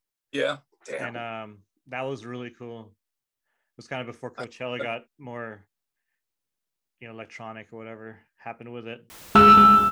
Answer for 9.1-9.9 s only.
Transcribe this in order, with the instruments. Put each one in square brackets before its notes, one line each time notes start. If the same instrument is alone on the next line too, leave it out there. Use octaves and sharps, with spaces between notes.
[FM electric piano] G#3 [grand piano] E6
[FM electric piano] G#3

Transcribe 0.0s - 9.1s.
Yeah. Damn. And um, that was really cool was kind of before Coachella got more, you know, electronic or whatever happened with it.